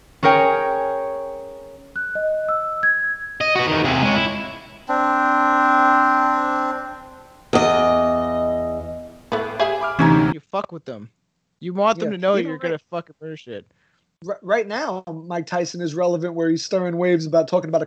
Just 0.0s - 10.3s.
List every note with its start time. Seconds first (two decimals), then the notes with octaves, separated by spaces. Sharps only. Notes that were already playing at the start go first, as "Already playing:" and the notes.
0.23 C#4 G#4 A#4 C#5 G5
1.96 F#6
2.15 D#5
2.49 E6
2.83 G#6
3.41 D#5
3.55 F#4 B4
3.67 E2 D#3
3.85 C3 G#4
4.02 G#3 C#4
4.15 E4
4.88 C4 D4
7.53 E2 D#5
9.32 A2 A3 B3
9.59 G4 G#4 E5
9.81 B5 D6 F6
9.99 D2 C3 E3 C#4 D#4 G#6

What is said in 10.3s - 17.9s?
You fuck with them. You want them Yeah, to know you're right- gonna fucking murder shit. R- right now, Mike Tyson is relevant where he's stirring waves about talking about a